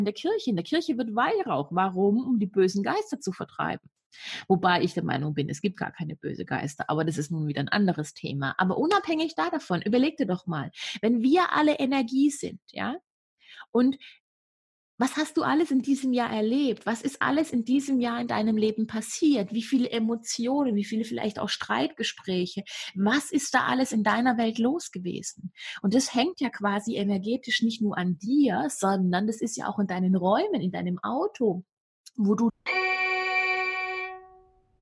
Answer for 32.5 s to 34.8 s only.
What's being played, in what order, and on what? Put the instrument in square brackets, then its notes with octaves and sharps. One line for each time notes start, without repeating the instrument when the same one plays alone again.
[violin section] F#4 D7